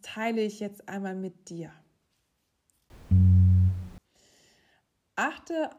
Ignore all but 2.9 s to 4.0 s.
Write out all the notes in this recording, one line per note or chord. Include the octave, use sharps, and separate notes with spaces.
F#2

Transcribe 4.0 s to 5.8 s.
Achte